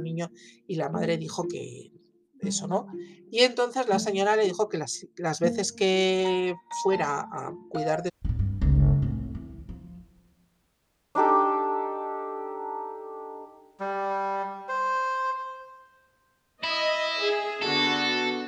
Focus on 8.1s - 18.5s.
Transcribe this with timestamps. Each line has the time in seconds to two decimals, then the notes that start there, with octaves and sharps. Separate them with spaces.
8.25 A#2 D#3
8.39 G2
8.61 G1 C#2
9.02 C2 A2
9.35 E3
9.69 F3
11.15 D4 D#4 G4 A4
13.80 G3
14.68 C5
16.64 E4 D#5
17.22 G#4
17.63 D3 B3 F#4 A4